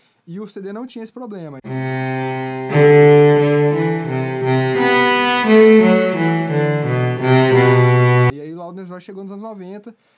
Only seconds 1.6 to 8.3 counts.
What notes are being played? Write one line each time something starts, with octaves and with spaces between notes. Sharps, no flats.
C3
D3
D3
E3
C3
C3
B3
A3
F#3
E3
D3
B2
C3
B2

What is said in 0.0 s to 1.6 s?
E o CD não tinha esse problema.